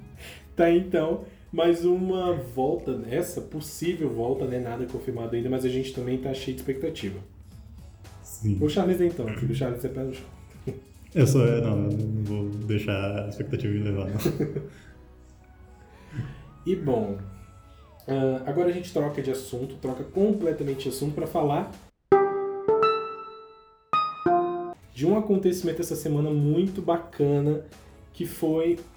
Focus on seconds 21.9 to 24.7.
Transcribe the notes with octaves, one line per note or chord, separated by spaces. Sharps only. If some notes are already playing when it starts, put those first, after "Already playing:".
G4
A4
E6
D#6
F4